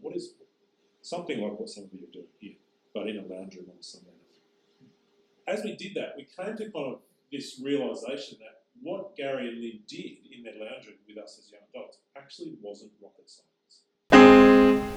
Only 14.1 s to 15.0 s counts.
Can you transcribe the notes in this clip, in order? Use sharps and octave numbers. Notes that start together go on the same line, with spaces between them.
G#3 C4 G#4